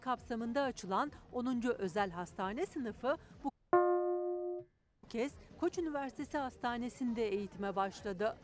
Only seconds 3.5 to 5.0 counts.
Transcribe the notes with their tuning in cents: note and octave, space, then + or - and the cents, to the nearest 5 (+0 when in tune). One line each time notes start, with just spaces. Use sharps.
F4 +30 D#5 -35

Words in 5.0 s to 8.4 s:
kez Koç Üniversitesi Hastanesi'nde eğitime başladı.